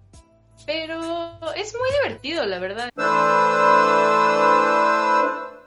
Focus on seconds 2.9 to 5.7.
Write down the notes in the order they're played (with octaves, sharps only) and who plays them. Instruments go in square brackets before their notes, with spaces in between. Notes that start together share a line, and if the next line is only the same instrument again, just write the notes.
[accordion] E3 A3 D4 B4 C5 E6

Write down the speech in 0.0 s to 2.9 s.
Pero es muy divertido, la verdad.